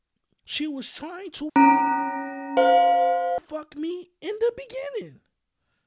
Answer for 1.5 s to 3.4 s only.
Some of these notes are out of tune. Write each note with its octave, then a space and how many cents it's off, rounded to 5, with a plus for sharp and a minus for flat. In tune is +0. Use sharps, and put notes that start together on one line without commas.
C#4 +0 A#5 +0
C5 -10 F5 +10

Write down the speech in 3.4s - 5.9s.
fuck me in the beginning.